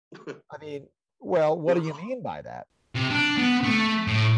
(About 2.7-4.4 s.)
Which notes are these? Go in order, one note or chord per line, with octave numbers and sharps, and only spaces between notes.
C3
D4
B3
A3
A2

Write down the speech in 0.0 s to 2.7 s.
I mean, well, what do you mean by that?